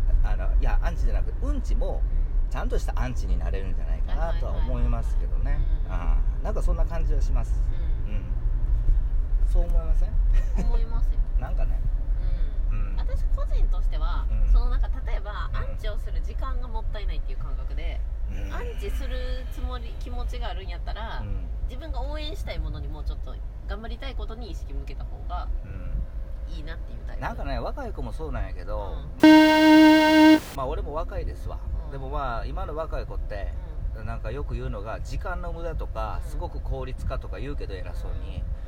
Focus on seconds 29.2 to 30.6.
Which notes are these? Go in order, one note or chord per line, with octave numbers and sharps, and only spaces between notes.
D#4